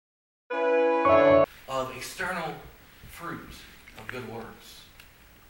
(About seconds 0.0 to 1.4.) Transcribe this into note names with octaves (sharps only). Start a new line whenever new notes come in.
C#4 E4 B4
D3 D4 C#5 E5 C#6